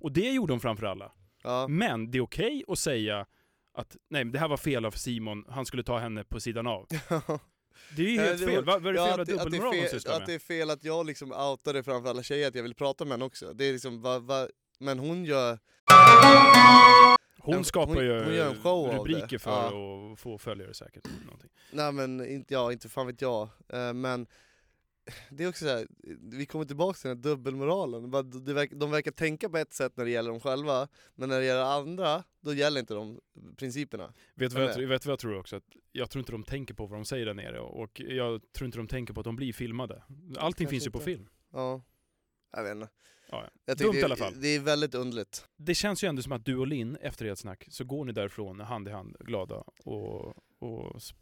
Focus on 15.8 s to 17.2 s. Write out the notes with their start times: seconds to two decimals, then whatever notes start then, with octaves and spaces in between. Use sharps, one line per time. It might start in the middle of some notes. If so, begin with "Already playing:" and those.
15.90 F#3 D6
16.07 A#3
16.22 C#4 C#6
16.54 B3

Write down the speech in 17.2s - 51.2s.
Hon skapar hon- ju hon gör en show av rubriker det. för Ja. att få följare säkert. Någonting. nej men inte jag, inte fan vet jag. Eh, men det är också så här, vi kommer tillbaka till den här dubbelmoralen. Det de verkar tänka på ett sätt när det gäller dem själva, men när det gäller andra, då gäller inte de principerna. Vet du vad, jag, vet vad jag tror också? Att jag tror inte de tänker på vad de säger där nere och jag tror inte de tänker på att de blir filmade. Allting Kanske finns ju på film. Ja, jag vet inte. Ja, ja. Jag Dumt tycker i det, alla fall. Det är väldigt underligt. Det känns ju ändå som att du och Linn, efter ert snack, så går ni därifrån hand i hand, glada och, och